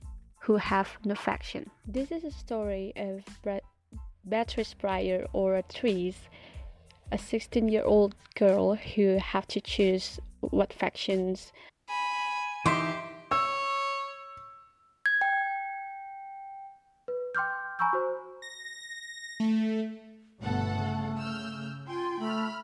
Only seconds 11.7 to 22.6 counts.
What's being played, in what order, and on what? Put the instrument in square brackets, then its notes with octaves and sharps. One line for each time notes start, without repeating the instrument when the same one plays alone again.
[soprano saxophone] G#5 [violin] B5
[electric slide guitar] E3 D#4 E5 [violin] G4 [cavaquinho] C6 D6
[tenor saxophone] C#5 [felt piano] E6
[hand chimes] G#6
G5
[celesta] B4
G5 C6 D6 F6 G6
G#5 A#5 B5 C#6 E6 G6
F#4 C5
[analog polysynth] A#6
A3
[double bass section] G1 B2 B3 [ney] A3 [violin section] A4 F#5
[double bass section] C#3
[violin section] E6 F6 G6
[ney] F4 [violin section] G5 G#5 C6
[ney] A3 [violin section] B5 F6